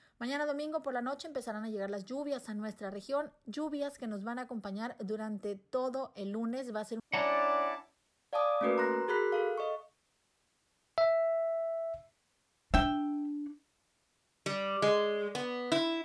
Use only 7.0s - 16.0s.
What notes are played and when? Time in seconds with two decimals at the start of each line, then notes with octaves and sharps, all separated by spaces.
7.13 C#4 D4 E4 F#5 A5 A#5 D6
8.33 D5 F5 G#5 A5 D6 D#6
8.61 A3 A#3 C#4 F#4 A#4 B4
8.78 A#5 C6 F#6 A#6
9.08 F#4 G#4 A#4 B5 F#6 B6
9.32 A4 F5
9.58 D#5 C#6
10.98 E5
12.74 D4 E5 G5
14.46 G3
14.82 G#3
15.35 B3
15.72 E4